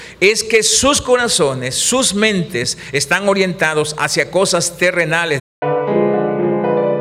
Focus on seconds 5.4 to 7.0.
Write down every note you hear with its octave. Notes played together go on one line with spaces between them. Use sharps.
D3 B4
F3 G#3
D3
F3 G#3
D3 B4
D5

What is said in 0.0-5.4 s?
es que sus corazones, sus mentes están orientados hacia cosas terrenales.